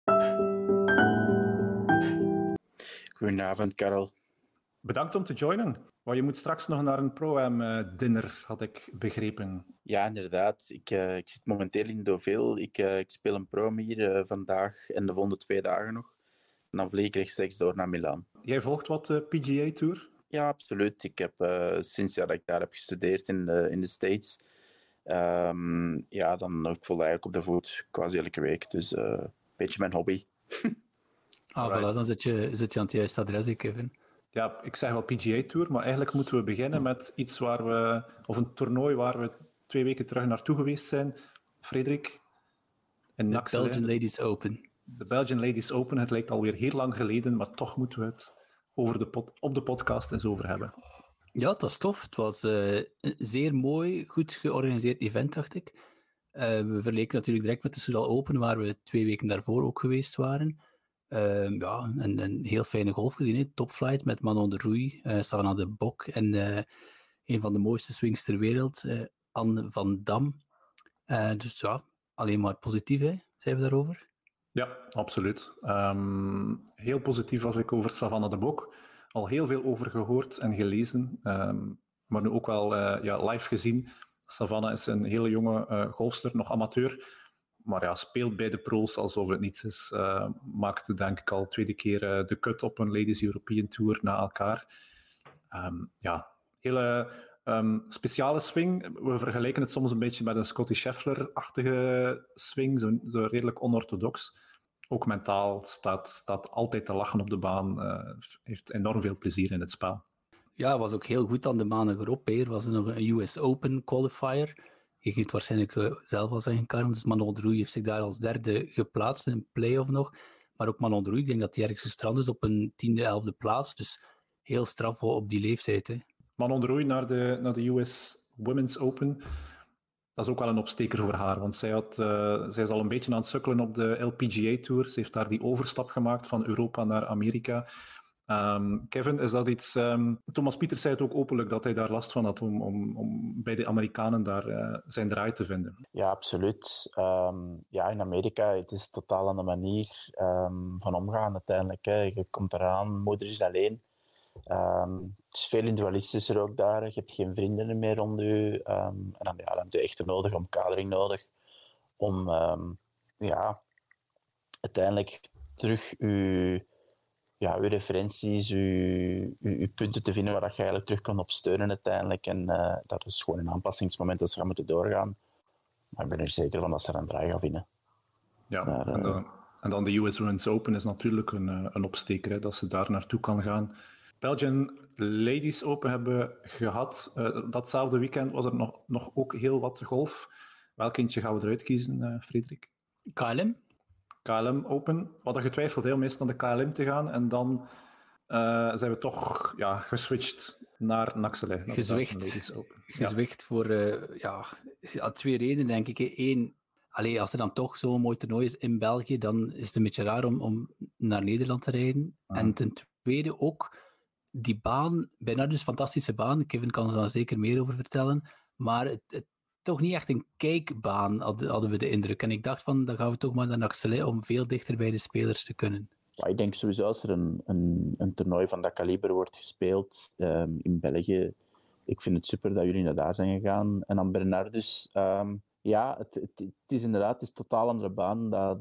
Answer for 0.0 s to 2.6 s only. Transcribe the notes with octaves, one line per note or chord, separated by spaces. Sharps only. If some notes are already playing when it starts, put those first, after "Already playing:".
G3 E5 E6
G3
G3
G6
A2 F#5 F#6
G3
G3
E3 G5 G6
G3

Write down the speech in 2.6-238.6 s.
Goedenavond, Karel. Bedankt om te joinen. Maar je moet straks nog naar een pro-am-dinner, had ik begrepen. Ja, inderdaad. Ik, uh, ik zit momenteel in Deauville. Ik, uh, ik speel een pro hier uh, vandaag en de volgende twee dagen nog. En dan vlieg ik rechtstreeks door naar Milaan. Jij volgt wat de PGA Tour? Ja, absoluut. Ik heb sinds ja, dat ik daar heb gestudeerd in de, in de States, um, ja, dan ik volg eigenlijk op de voet quasi elke week. Dus een beetje mijn hobby. ah, voilà, dan zit je, zit je aan het juiste adres, Kevin. Ja, ik zeg wel PGA Tour, maar eigenlijk moeten we beginnen met iets waar we, of een toernooi waar we twee weken terug naartoe geweest zijn. Frederik? In de Belgian Ladies Open. De Belgian Ladies Open, het lijkt alweer heel lang geleden, maar toch moeten we het over de pod, op de podcast eens over hebben. Ja, het was tof. Het was uh, een zeer mooi, goed georganiseerd event, dacht ik. Uh, we verleken natuurlijk direct met de Soudal Open, waar we twee weken daarvoor ook geweest waren. Uh, ja, een, heel fijne golf gezien. Topflight met Manon de Roei, uh, de Bok en uh, een van de mooiste swings ter wereld, Anne van Dam. dus ja, alleen maar positief, hè? zijn we daarover? Ja, absoluut. Um, heel positief was ik over Savannah de Bok. Al heel veel over gehoord en gelezen, um, maar nu ook wel ja, live gezien. Savannah is een hele jonge golfster, nog amateur maar ja, speelt bij de pro's alsof het niets is. Uh, maakte denk ik al tweede keer uh, de cut op een Ladies European Tour na elkaar. Um, ja, hele um, speciale swing. We vergelijken het soms een beetje met een Scotty Scheffler-achtige swing, zo, zo, redelijk onorthodox. Ook mentaal staat, staat altijd te lachen op de baan. Uh, heeft enorm veel plezier in het spel. Ja, was ook heel goed aan de manen erop. Er was nog een US Open qualifier je geeft waarschijnlijk uh, zelf al zeggen, Karm. Dus Manon Droei heeft zich daar als derde geplaatst in een play-off nog. Maar ook Manon Droei, ik denk dat hij ergens gestrand is op een tiende, elfde plaats. Dus heel straf op die leeftijd. Hè. Manon Droei naar de, naar de US Women's Open. Dat is ook wel een opsteker voor haar, want zij, had, uh, zij is al een beetje aan het sukkelen op de LPGA Tour. Ze heeft daar die overstap gemaakt van Europa naar Amerika. Um, Kevin, is dat iets... Um, Thomas Pieters zei het ook openlijk dat hij daar last van had om, om, om bij de Amerikanen daar uh, zijn draai te vinden. Ja, absoluut. Um, ja, in Amerika het is totaal een manier van omgaan uiteindelijk. Hè. Je komt eraan, moeder is alleen. het is veel individualistischer ook daar. Je hebt geen vrienden meer rond je. en dan, ja, dan heb je echt nodig, omkadering nodig, om ja, uiteindelijk terug je ja, uw referenties, uw, uw, uw, punten te vinden waar je eigenlijk terug kan op steunen uiteindelijk. En uh, dat is gewoon een aanpassingsmoment dat ze gaan moeten doorgaan. Maar ik ben er zeker van dat ze er een draai gaan vinden. Ja, maar, en, dan, en, dan, de US Women's Open is natuurlijk een, eh, een opsteker, hè, dat ze daar naartoe kan gaan. Belgian Ladies Open hebben gehad. Uh, datzelfde weekend was er nog, nog ook heel wat golf. Welk eentje gaan we eruit kiezen, uh, Frederik? KLM. KLM Open. We hadden getwijfeld heel meest naar de KLM te gaan en dan uh, zijn we toch ja, geswitcht naar Naxele. Gezwicht, gezwicht voor uh, ja, twee redenen, denk ik. Eén, allee, als er dan toch zo'n mooi toernooi is in België, dan is het een beetje raar om, om naar Nederland te rijden. Ah. En ten tweede ook, die baan, bijna dus fantastische baan. Kevin kan er dan zeker meer over vertellen. Maar het, het toch niet echt een kijkbaan, hadden we de indruk. En ik dacht van, dan gaan we toch maar naar Naxele om veel dichter bij de spelers te kunnen. ik denk sowieso als er een, een, een toernooi van dat kaliber wordt gespeeld um, in België, ik vind het super dat jullie naar daar zijn gegaan. En dan Bernardus, um, ja, het, het, is inderdaad is een totaal andere baan dat,